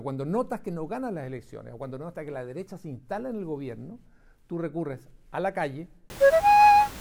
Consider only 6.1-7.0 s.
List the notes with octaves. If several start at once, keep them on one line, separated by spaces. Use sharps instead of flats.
C#5
E5
G#5